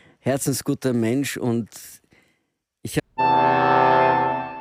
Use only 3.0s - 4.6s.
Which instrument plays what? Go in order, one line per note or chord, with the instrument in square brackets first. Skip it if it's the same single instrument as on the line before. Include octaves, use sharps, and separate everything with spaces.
[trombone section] E2 C3 [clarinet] A5